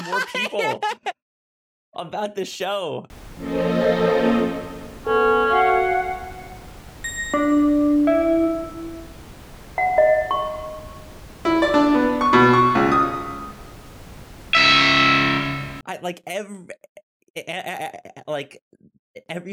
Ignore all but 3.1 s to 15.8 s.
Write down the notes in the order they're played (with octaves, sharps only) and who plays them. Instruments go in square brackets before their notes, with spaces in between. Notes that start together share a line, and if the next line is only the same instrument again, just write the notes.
[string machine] F3 A#3 C#4 A4 C5 D#5
[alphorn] B3 [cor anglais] C#4 [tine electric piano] A4
[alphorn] F#4 [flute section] F5 F#5
[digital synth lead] A#6
D4
E4
[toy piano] F#5
D#5
C#6
[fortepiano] E4
D5
D4
B3
C#6
B2
C#6
C#2
D#6
[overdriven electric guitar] C#2 E5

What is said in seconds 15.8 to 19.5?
I like every like every